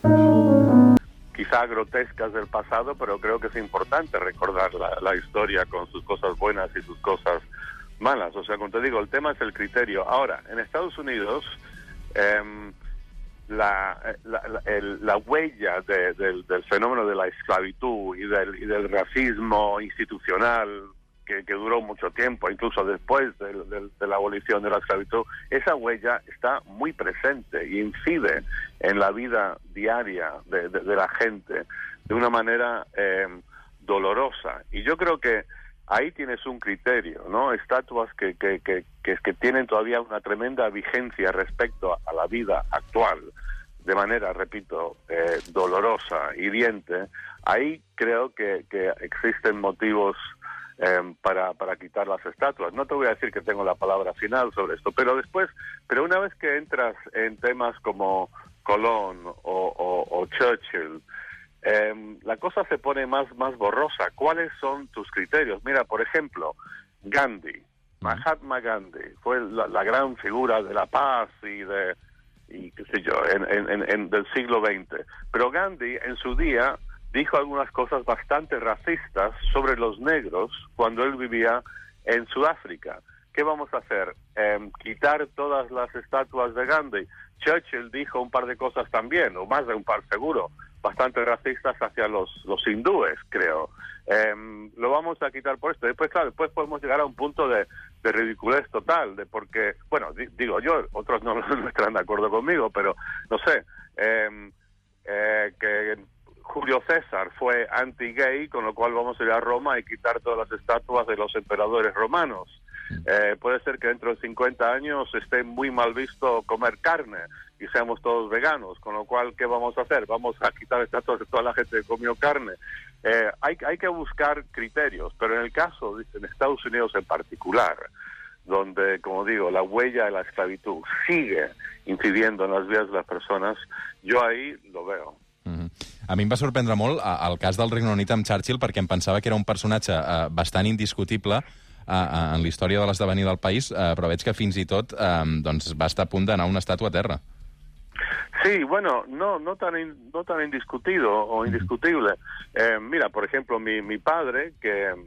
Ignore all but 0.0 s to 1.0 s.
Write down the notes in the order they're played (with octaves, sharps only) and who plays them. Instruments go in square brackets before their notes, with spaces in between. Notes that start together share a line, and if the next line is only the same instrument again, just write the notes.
[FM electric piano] A2 [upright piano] D#4
[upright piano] D4
[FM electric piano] A3
[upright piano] C#4
[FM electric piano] A2
[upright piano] B3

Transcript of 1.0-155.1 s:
quizá grotescas del pasado, pero creo que es importante recordar la, la historia con sus cosas buenas y sus cosas malas. O sea, como te digo, el tema es el criterio. Ahora, en Estados Unidos, el- la huella de- del, del fenómeno de la esclavitud y del, y del racismo institucional que, duró mucho tiempo, incluso después del- del- de la abolición de la esclavitud, esa huella está muy presente y incide en la vida diaria de, de- de la gente de una manera em, dolorosa. Y yo creo que ahí tienes un criterio, ¿no? Estatuas que, que, que, que, que tienen todavía una tremenda vigencia respecto a la vida actual, de manera, repito, eh, dolorosa, hiriente. Ahí creo que, que existen motivos eh, para, para quitar las estatuas. No te voy a decir que tengo la palabra final sobre esto, pero después, pero una vez que entras en temas como Colón o, o- o Churchill, eh, la cosa se pone más, más borrosa. ¿Cuáles son tus criterios? Mira, por ejemplo, Gandhi, Mahatma Gandhi, fue la, la gran figura de la paz y de y qué sé yo, en, en- en- del siglo XX. Pero Gandhi en su día dijo algunas cosas bastante racistas sobre los negros cuando él vivía en Sudáfrica. ¿Qué vamos a hacer? Em, quitar todas las estatuas de Gandhi. Churchill dijo un par de cosas también, o más de un par seguro, bastante racistas hacia los, los hindúes, creo. Em, lo vamos a quitar por esto. Después, claro, después podemos llegar a un punto de, de ridiculez total, de porque, bueno, di- digo yo, otros no, no estarán de acuerdo conmigo, pero no sé. em, eh, que Julio César fue anti-gay, con lo cual vamos a ir a Roma y quitar todas las estatuas de los emperadores romanos. Eh, puede ser que dentro de 50 años esté muy mal visto comer carne y seamos todos veganos, con lo cual, ¿qué vamos a hacer? Vamos a quitar estatuas de toda la gente que comió carne. Eh, hay, hay que buscar criterios, pero en el caso en Estados Unidos en particular, donde, como digo, la huella de la esclavitud sigue incidiendo en las vidas de las personas, yo ahí lo veo. A mi em va sorprendre molt el cas del Regne Unit amb Churchill perquè em pensava que era un personatge eh, bastant indiscutible eh, eh, en la història de l'esdevenir del país, eh, però veig que fins i tot eh, doncs va estar a punt d'anar una estàtua a terra. Sí, bueno, no, no tan, in- no tan indiscutido o indiscutible. Eh, mira, por ejemplo, mi, mi padre, que